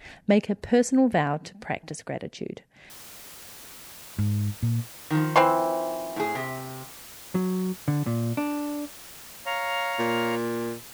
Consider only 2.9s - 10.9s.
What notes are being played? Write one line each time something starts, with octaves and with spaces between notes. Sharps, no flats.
G#2
A#2
D#3 F3
E3 C4 C6
A2 G#4
C3
F#3
D3
A#2
D4
C#5 F5 A#5
A#2